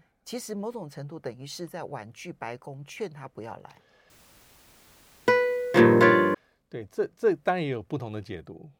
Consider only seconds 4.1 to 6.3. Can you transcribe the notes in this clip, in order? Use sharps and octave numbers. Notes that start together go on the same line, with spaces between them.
B4
G2 A#2 D#3 F3
F4 B4 C#5 D5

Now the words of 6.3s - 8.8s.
对，这这当然也有不同的解读。